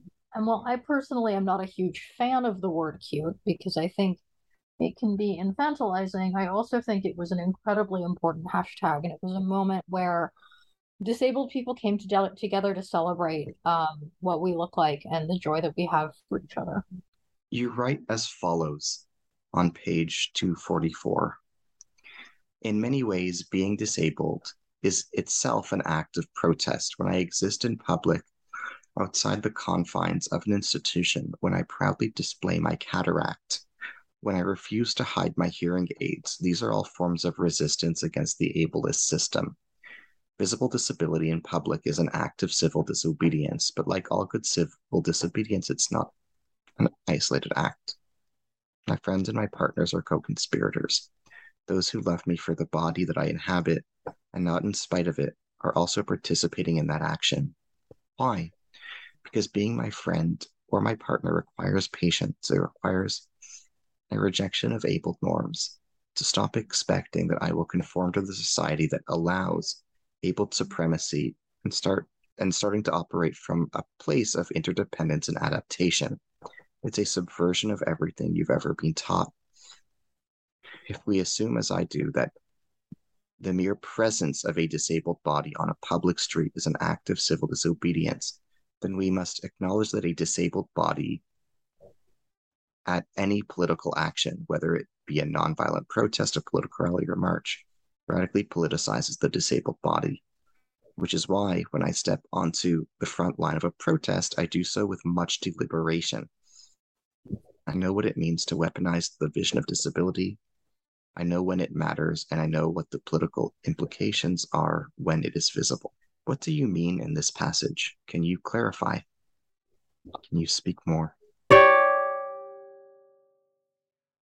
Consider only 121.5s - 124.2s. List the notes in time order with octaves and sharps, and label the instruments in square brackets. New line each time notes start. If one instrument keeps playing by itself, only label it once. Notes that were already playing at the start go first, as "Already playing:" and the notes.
[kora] G4 C#5 D5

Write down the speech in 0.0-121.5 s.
and while I personally am not a huge fan of the word cute because I think it can be infantilizing, I also think it was an incredibly important hashtag. And it was a moment where disabled people came to together to celebrate um, what we look like and the joy that we have for each other. You write as follows on page 244 In many ways, being disabled is itself an act of protest when I exist in public outside the confines of an institution when I proudly display my cataract, when I refuse to hide my hearing aids. These are all forms of resistance against the ableist system. Visible disability in public is an act of civil disobedience, but like all good civil disobedience, it's not an isolated act. My friends and my partners are co conspirators. Those who love me for the body that I inhabit, and not in spite of it, are also participating in that action. Why? Because being my friend or my partner requires patience. It requires a rejection of able norms, to stop expecting that I will conform to the society that allows able supremacy and start and starting to operate from a place of interdependence and adaptation. It's a subversion of everything you've ever been taught. If we assume, as I do, that the mere presence of a disabled body on a public street is an act of civil disobedience, then we must acknowledge that a disabled body at any political action, whether it be a nonviolent protest, a political rally, or march, radically politicizes the disabled body. Which is why, when I step onto the front line of a protest, I do so with much deliberation. I know what it means to weaponize the vision of disability. I know when it matters, and I know what the political implications are when it is visible. What do you mean in this passage? Can you clarify? Can you speak more